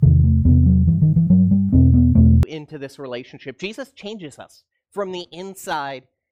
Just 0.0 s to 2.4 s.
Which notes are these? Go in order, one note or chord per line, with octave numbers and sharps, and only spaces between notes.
E2 C3 D#3
A3
E2 C3 B3
F#3
G2 E3
D#3
E3
G2 F#3
G3
E2 B2 C4
B3
E2 B2 A3